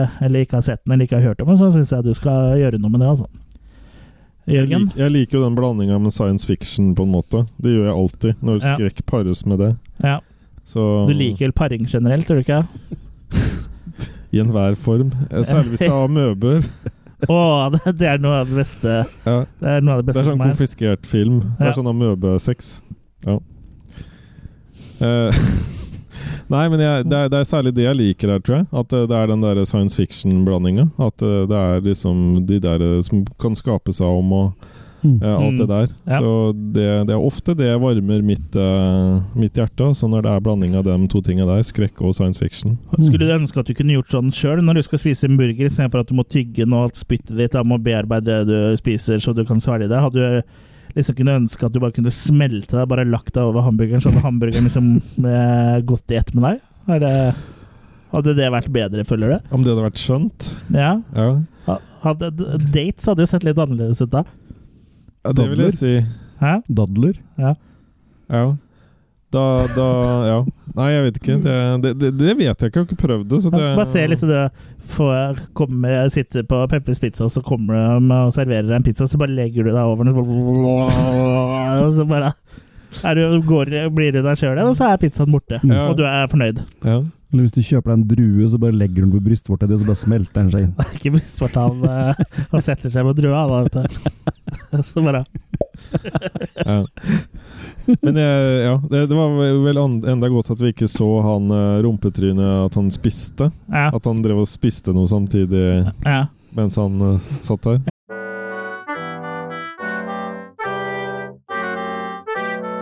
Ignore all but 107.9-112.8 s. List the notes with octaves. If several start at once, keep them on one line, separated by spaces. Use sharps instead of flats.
A2 G3 B3
F#4
D4
G2 E3 B3 E4
D4
E4
G2 F#3 A3 C4 F#4
G4
A4
E2 C3 G3 G4
F#2 F#3 A3 C4 G4
F#4
G4
A4
B2 F#3 A3 G4
A4